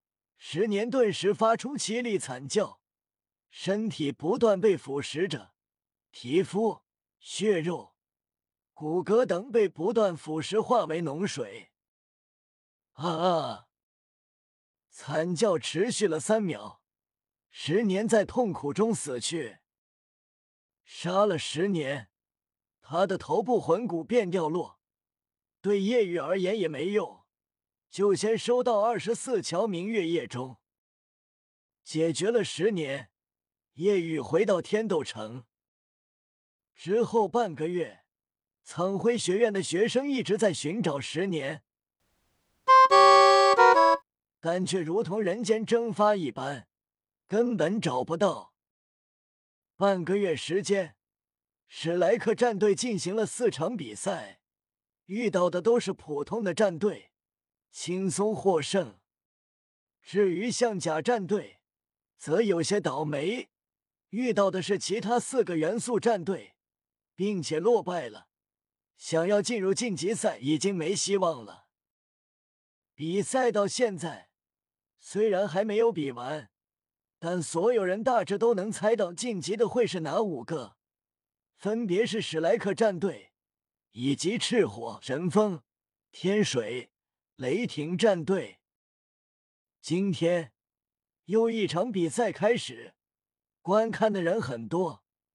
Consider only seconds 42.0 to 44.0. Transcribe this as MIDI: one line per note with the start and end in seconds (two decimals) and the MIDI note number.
42.68 42.85 72
42.68 42.85 84
42.91 43.53 67
42.91 43.53 73
42.91 43.53 85
43.58 43.72 66
43.58 43.72 70
43.58 43.72 71
43.75 43.94 64
43.75 43.94 73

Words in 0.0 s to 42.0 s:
十年顿时发出凄厉惨叫，身体不断被腐蚀着，皮肤、血肉、骨骼等被不断腐蚀化为脓水。啊啊！惨叫持续了三秒。十年在痛苦中死去，杀了十年，他的头部魂骨便掉落，对叶雨而言也没用，就先收到二十四桥明月夜中。解决了十年，叶雨回到天斗城之后半个月，苍辉学院的学生一直在寻找十年，